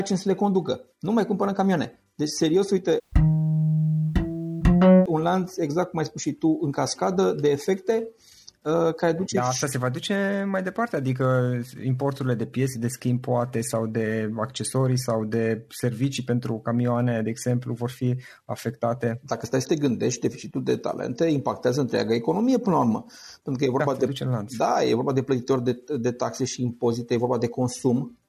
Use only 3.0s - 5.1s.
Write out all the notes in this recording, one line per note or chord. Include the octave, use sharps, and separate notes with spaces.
D#3
E3
F3
F#3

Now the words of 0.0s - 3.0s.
ce să le conducă. Nu mai cumpărăm camioane. Deci, serios, uite,